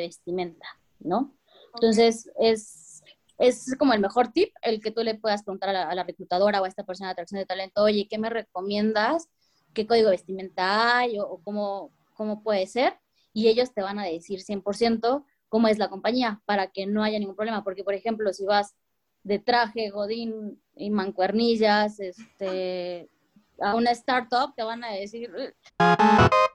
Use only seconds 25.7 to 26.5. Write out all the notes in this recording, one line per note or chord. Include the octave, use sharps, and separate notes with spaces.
F3 G#4
G#3 A3
F2 G#2 B2 F#4 E5
C5 D#5